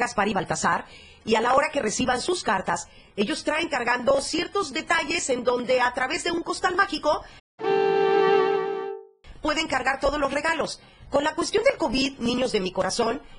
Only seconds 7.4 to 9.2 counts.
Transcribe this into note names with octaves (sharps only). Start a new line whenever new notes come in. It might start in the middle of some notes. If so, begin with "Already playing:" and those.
G4 A4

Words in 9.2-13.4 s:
pueden cargar todos los regalos. Con la cuestión del COVID, niños de mi corazón,